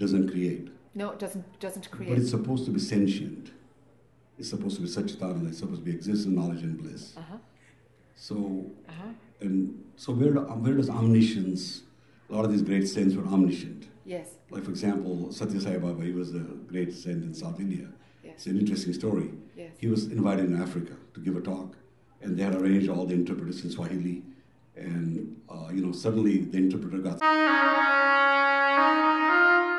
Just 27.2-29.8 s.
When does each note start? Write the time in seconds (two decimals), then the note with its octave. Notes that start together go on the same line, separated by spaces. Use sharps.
27.21 D#4
27.47 C#4
27.62 D#4
27.73 C#4
28.77 D#4
29.02 D#4
29.29 F4